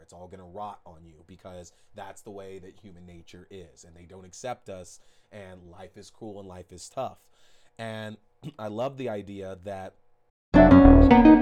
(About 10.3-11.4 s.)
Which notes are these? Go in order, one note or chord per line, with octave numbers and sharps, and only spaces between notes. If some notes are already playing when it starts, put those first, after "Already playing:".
F1 F#3 D4 E5
F#2 C#4
D#1
A#3 B3
D#4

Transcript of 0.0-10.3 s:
It's all going to rot on you because that's the way that human nature is and they don't accept us and life is cruel and life is tough. And I love the idea that